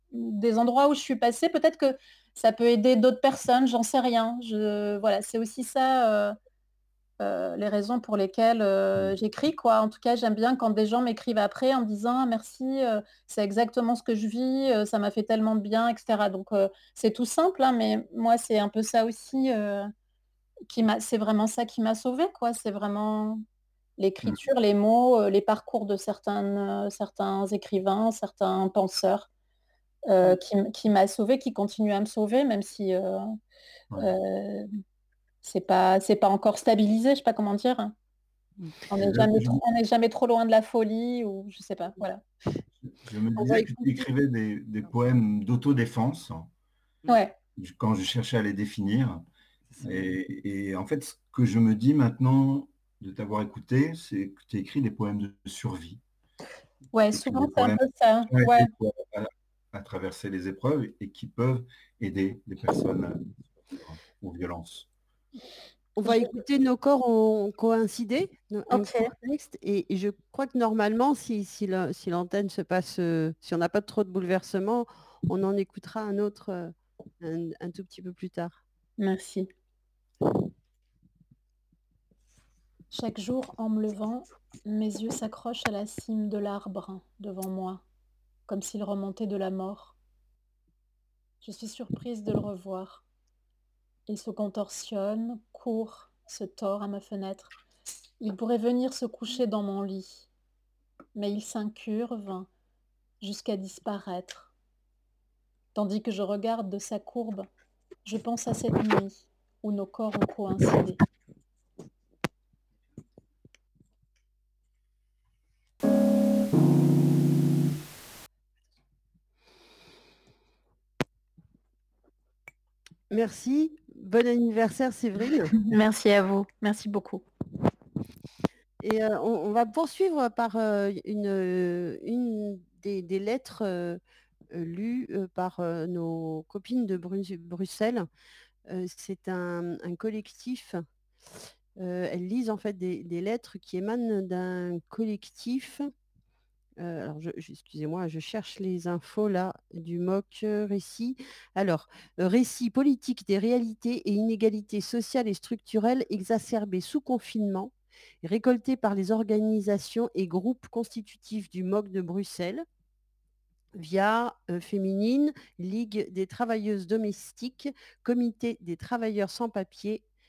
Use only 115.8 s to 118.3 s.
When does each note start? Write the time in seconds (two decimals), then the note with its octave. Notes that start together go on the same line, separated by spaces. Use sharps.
115.83 G#3 B3 C#4 C#5
116.53 D3 F3 B3 C4 D#4 F4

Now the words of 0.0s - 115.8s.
des endroits où je suis passée, peut-être que ça peut aider d'autres personnes, j'en sais rien. Je, voilà, c'est aussi ça. euh, euh, les raisons pour lesquelles euh, j'écris quoi. En tout cas, j'aime bien quand des gens m'écrivent après en me disant Ah, merci, c'est exactement ce que je vis, ça m'a fait tellement de bien, etc. Donc c'est tout simple, hein, mais moi c'est un peu ça aussi qui m'a, c'est vraiment ça qui m'a sauvée quoi. C'est vraiment l'écriture, les mots, les parcours de certains écrivains, certains penseurs. Euh, qui, m'a sauvée, qui continue à me sauver, même si euh, euh, c'est pas c'est pas encore stabilisé, je sais pas comment dire. On n'est Je- jamais, je- trop- on n'est jamais trop loin de la folie ou je sais pas. Voilà. Je me disais que tu écrivais des, des poèmes d'autodéfense Ouais. quand je cherchais à les définir. Et, et en fait, ce que je me dis maintenant de t'avoir écouté, c'est que tu écris des poèmes de survie. Ouais, souvent c'est un peu ça. Ouais. À, traverser les épreuves et qui peuvent aider des personnes aux violences. On va écouter Nos corps ont coïncidé, texte, et, je crois que normalement, si, si la- si l'antenne se passe, euh, si on n'a pas trop de bouleversements, on en écoutera un autre euh, un, un tout petit peu plus tard. Merci. Chaque jour, en me levant, mes yeux s'accrochent à la cime de l'arbre devant moi, comme s'il remontait de la mort. Je suis surprise de le revoir. Il se contorsionne, court, se tord à ma fenêtre. Il pourrait venir se coucher dans mon lit, mais il s'incurve jusqu'à disparaître. Tandis que je regarde de sa courbe, je pense à cette nuit où nos corps ont coïncidé.